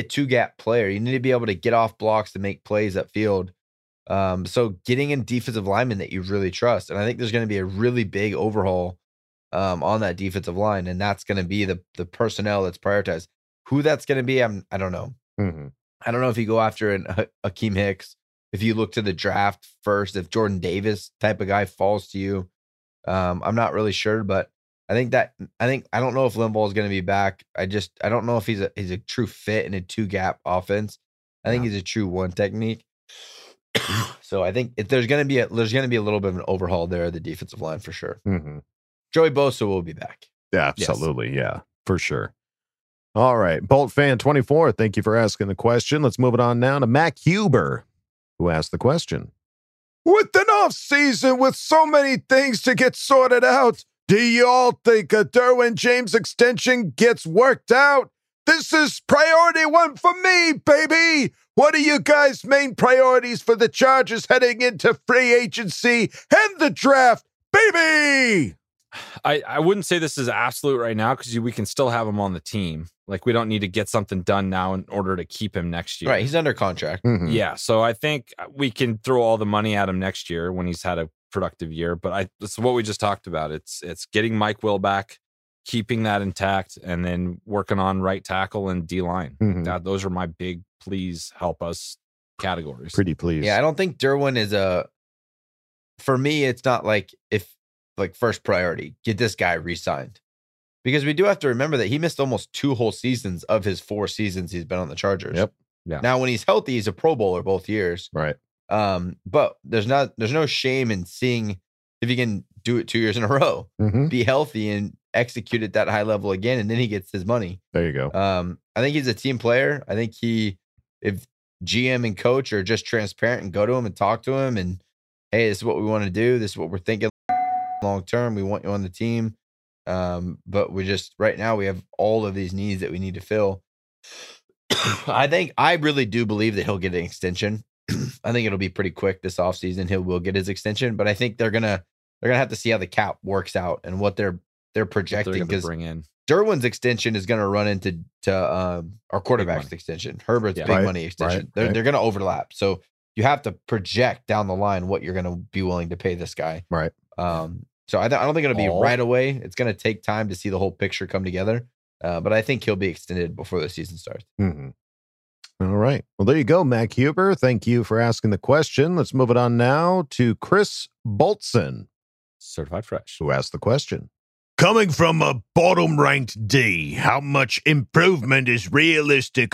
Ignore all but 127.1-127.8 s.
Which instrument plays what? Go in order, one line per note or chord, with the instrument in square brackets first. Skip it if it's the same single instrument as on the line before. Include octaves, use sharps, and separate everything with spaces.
[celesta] F#5